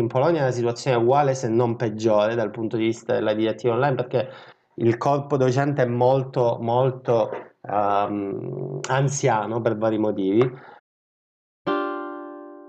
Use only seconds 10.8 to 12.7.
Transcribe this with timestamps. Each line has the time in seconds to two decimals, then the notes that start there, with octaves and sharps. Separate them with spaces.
11.67 D4 F4 G4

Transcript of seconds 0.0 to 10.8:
in Polonia la situazione è uguale se non peggiore dal punto di vista della direttiva online, perché il corpo docente è molto, molto um, anziano per vari motivi.